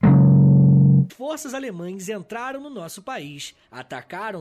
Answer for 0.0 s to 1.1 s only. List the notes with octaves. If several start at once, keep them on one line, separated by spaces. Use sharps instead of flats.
C#3 F#3 G#3